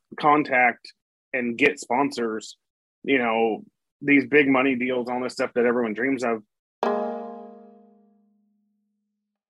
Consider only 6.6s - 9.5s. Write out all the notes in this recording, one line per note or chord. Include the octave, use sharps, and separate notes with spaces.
G#3 A#3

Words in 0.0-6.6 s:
contact and get sponsors, you know, these big money deals, all this stuff that everyone dreams of.